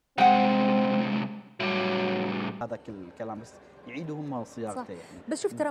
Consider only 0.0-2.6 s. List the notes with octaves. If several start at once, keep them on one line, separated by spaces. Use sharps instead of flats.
C2 G#3 C4 F#5 G5
A2 F#3 G3